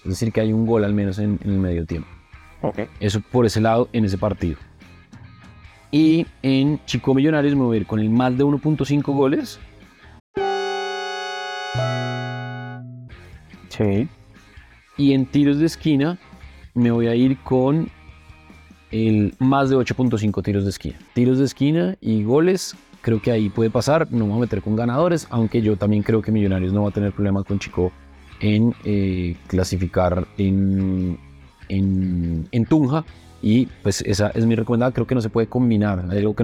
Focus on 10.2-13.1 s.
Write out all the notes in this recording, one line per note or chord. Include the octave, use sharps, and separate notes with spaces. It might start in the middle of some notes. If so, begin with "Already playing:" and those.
G4 G#4 C#5 F#5
B2 E5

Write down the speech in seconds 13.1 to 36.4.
Sí. Y en tiros de esquina me voy a ir con el más de 8.5 tiros de esquina. Tiros de esquina y goles, creo que ahí puede pasar. No me voy a meter con ganadores, aunque yo también creo que Millonarios no va a tener problemas con Chico en eh, clasificar en, en, en Tunja. Y pues esa es mi recomendada, creo que no se puede combinar, hay algo que